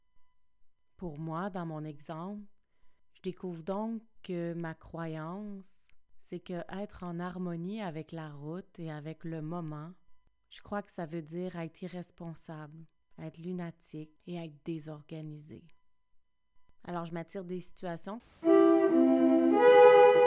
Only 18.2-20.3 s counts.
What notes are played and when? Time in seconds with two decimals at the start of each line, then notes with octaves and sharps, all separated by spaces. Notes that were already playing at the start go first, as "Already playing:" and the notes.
18.44 E4 G4
18.91 C4 E4
19.54 G#4 B4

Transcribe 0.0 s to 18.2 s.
Pour moi, dans mon exemple, découvre donc que ma croyance, c'est que être en harmonie avec la route et avec le moment, je crois que ça veut dire être irresponsable, être lunatique et être désorganisé. Alors je m'attire des situations